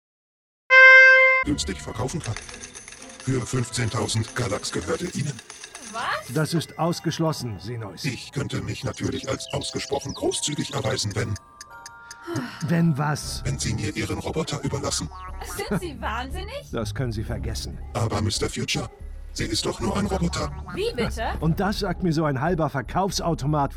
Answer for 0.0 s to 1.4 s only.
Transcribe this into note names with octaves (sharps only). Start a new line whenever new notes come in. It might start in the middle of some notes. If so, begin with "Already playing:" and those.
C5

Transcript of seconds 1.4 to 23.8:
günstig verkaufen kann. Für 15.000 Galax gehört er Ihnen. Was? Das ist ausgeschlossen, Sinois. Ich könnte mich natürlich als ausgesprochen großzügig erweisen, wenn, Wenn was? wenn Sie mir Ihren Roboter überlassen. Sind Sie wahnsinnig? Das können Sie vergessen. Aber Mr. Future, sie ist doch nur ein Roboter. Wie bitte? Und das sagt mir so ein halber Verkaufsautomat